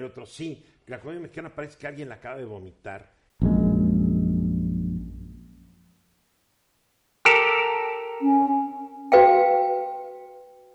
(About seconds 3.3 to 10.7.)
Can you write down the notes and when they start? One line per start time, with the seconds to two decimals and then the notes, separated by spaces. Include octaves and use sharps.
3.42 A#1 F#2 G#3
7.25 G4 A4 A#4
8.22 C#4
9.12 F#4 B4 F5 G5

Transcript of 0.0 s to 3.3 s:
Y el otro, sí, la comida mexicana parece que alguien la acaba de vomitar.